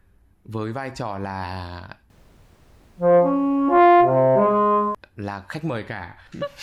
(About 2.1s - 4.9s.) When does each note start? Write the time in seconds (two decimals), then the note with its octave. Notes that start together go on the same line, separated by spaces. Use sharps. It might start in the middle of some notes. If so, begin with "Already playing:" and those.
3.00 F3
3.23 C#4
3.70 F4
4.03 C3
4.37 G#3